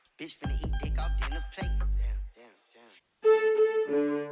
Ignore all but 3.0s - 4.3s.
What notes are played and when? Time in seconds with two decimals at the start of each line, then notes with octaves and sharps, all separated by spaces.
3.23 A4
3.58 A4
3.90 D3